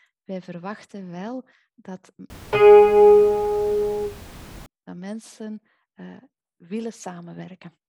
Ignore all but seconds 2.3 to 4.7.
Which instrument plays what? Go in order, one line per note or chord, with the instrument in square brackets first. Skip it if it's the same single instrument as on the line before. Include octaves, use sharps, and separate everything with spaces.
[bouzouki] G#3 G#4